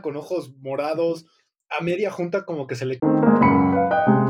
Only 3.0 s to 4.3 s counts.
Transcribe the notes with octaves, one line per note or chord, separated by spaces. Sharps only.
D#3 A3 C4
G#3 A#3
C#2 F#2 B5 C#7
B4 F5
D#5 G5 F#6
C3 G#3